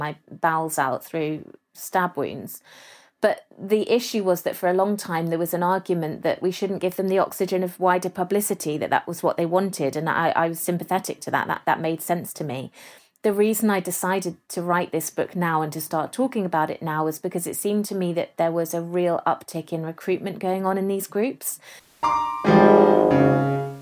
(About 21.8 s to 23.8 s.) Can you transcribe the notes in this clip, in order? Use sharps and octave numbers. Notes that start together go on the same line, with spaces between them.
A#5 C6 D6
G#1 F3 G3 G#3
C#3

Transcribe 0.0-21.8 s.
my bowels out through stab wounds. But the issue was that for a long time there was an argument that we shouldn't give them the oxygen of wider publicity, that that was what they wanted. And I, I was sympathetic to that. That, that made sense to me the reason I decided to write this book now and to start talking about it now was because it seemed to me that there was a real uptick in recruitment going on in these groups,